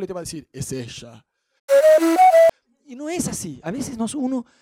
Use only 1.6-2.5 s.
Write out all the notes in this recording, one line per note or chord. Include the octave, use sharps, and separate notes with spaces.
C#5
D#5
E4
F#5
E5